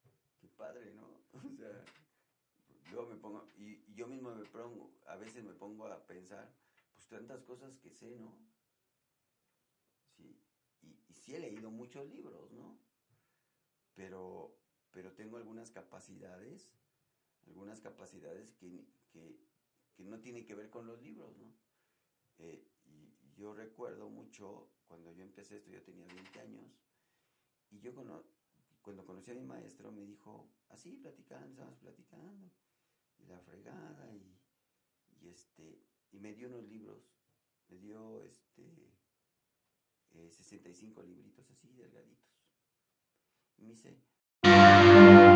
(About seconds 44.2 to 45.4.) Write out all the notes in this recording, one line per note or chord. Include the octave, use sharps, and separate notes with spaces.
G2 F4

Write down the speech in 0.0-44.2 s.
Qué padre, ¿no? O sea, luego me pongo, y, yo mismo me pongo, a veces me pongo a pensar, pues tantas cosas que sé, ¿no? Sí, y, y sí he leído muchos libros, ¿no? Pero, pero tengo algunas capacidades, algunas capacidades que, que, que no tienen que ver con los libros, ¿no? Eh, y yo recuerdo mucho, cuando yo empecé esto, yo tenía 20 años, y yo cuando conocí a mi maestro me dijo, así, platicando, estábamos platicando, y la fregada, y, este, y me dio unos libros, me dio este, eh, 65 libritos así, delgaditos. Y me dice,